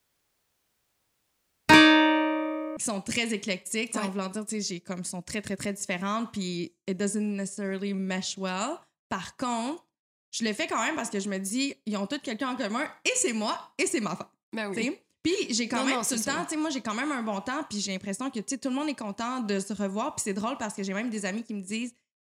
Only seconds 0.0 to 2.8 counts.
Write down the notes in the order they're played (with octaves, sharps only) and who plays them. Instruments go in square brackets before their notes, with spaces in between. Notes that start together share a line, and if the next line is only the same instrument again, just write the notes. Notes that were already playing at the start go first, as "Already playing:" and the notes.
[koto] D#4 C#5 D5